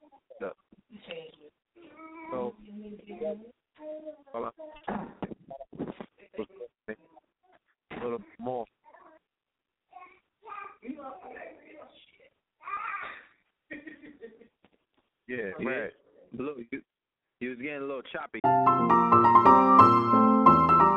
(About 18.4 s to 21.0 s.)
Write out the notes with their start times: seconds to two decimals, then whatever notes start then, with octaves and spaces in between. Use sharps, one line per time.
18.44 C3 F5 A5
18.66 C6 E6
18.78 F3 A#3
18.90 A#5 D6
19.12 A#2 C6 E6
19.24 A#5
19.35 C6
19.45 G3 C4 A#5 D6
19.79 A#2 C6 E6
20.13 A3 C4
20.46 E2 C6 E6
20.69 E6
20.80 G3 A#5 D6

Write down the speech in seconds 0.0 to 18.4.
to it. So, hold on. A little more. Yeah, right. Look, you, you was getting a little choppy.